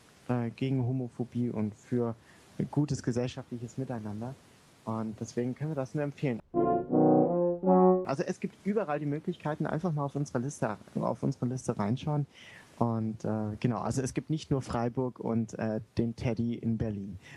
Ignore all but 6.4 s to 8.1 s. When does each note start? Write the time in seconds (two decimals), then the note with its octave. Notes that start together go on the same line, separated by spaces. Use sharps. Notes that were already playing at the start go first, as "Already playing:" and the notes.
6.54 B1 F#2 D3 F3 F4
6.90 B2 D3 D#3 F#3 B3 C#4
7.26 F3
7.64 F#3 C#4